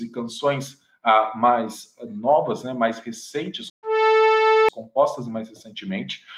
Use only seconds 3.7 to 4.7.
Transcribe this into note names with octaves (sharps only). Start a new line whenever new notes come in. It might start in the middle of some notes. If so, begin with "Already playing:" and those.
A4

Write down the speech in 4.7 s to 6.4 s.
compostas mais recentemente,